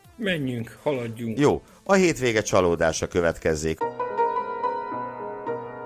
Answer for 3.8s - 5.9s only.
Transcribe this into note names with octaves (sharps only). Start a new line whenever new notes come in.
B2 A#4 A#5
B4 B5
G#3
A#4 A#5
G#3 B5
G#3 B4 B5
B2
G#3
B2 A#4 A#5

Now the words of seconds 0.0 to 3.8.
Menjünk, haladjunk. Jó, a hétvége csalódása következzék.